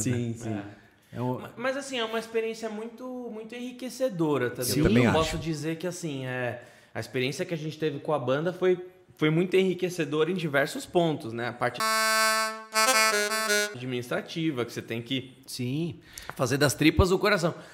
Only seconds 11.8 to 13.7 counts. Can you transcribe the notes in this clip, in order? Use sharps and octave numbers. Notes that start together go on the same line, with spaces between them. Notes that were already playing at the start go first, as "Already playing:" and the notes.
Already playing: A3
A3
C4
A3
G#3
A3
G#3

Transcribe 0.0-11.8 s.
Sim, sim. É um- Mas assim, é uma experiência muito, muito enriquecedora também. Sim, eu também posso dizer que assim, é, a experiência que a gente teve com a banda foi, foi muito enriquecedora em diversos pontos, né? A parte